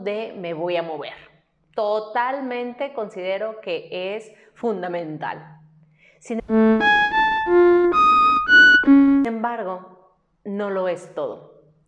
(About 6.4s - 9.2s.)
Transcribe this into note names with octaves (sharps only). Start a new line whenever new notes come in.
A3
G#5
A5
F4
D#6
F#6
C#4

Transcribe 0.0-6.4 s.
de me voy a mover. Totalmente considero que es fundamental. Sin